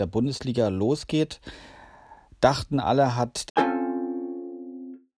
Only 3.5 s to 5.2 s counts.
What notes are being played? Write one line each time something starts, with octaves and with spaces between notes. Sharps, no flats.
C4 C#4 F4 A4 G5 G#5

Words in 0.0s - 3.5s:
der Bundesliga losgeht, dachten alle, hat